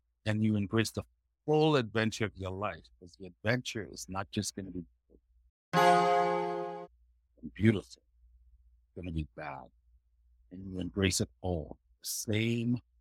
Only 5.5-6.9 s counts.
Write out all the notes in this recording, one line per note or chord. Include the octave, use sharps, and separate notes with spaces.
F3 G#4